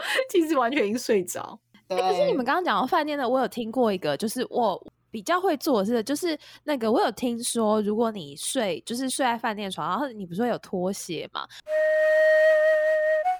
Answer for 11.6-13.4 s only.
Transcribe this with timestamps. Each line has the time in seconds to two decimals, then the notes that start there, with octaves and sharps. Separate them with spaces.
11.68 D#5
13.24 F#5